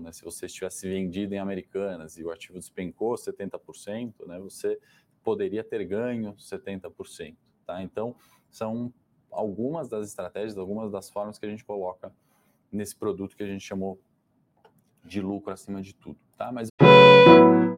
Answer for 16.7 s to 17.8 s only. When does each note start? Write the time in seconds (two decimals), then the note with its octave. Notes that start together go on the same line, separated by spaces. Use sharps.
16.80 C#3 F#3 A3 C#4 B4
17.26 A2 F#3 B3 E4